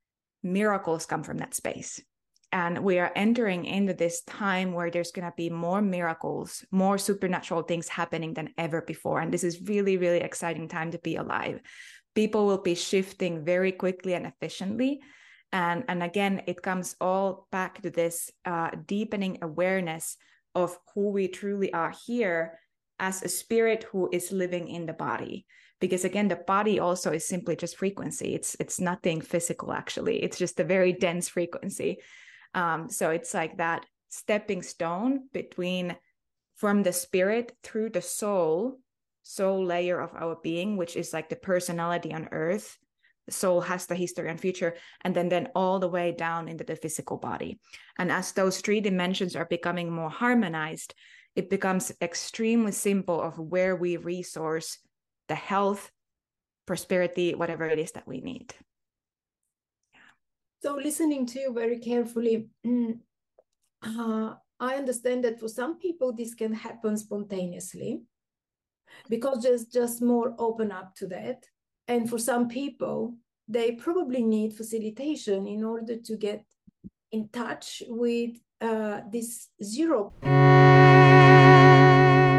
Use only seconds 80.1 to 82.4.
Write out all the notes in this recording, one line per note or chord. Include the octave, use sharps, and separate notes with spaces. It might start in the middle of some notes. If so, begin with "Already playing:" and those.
C#3 F#4